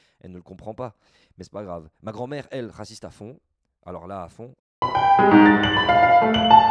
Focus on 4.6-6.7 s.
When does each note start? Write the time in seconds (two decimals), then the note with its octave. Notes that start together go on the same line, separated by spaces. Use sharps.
4.82 B5
4.95 G5
5.19 G#3
5.31 G#2
5.46 A6
5.63 F#7
5.77 B5
5.89 F5
6.03 F5
6.21 A3
6.34 F#7
6.51 A5